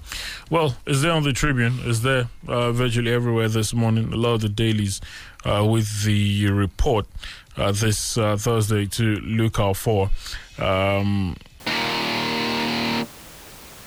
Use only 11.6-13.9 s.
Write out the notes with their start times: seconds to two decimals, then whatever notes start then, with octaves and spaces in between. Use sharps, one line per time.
11.67 D#2 A#2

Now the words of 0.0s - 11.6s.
Well, it's there on the Tribune. It's there uh, virtually everywhere this morning. A lot of the dailies uh, with the report uh, this uh, Thursday to look out for. Um,